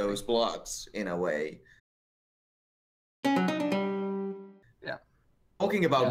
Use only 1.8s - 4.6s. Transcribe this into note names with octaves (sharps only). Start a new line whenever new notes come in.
C#4
F#3
D#4
D4
G3